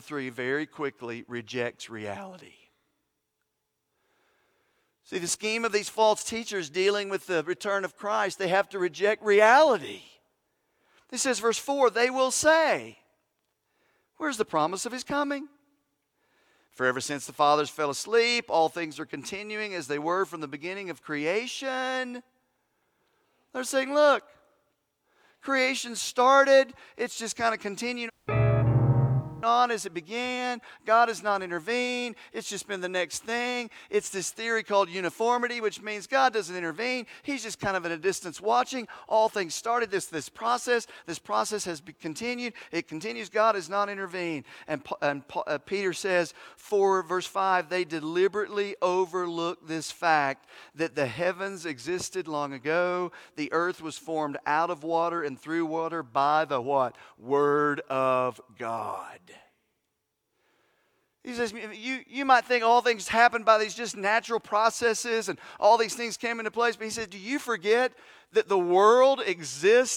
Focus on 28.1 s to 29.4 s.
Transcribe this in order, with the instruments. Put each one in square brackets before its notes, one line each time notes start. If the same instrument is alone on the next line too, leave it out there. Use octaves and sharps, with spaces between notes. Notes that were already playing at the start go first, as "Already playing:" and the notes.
[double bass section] C#2 A#2 D#3 [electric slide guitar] G#4 D5 E5
[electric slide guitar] C3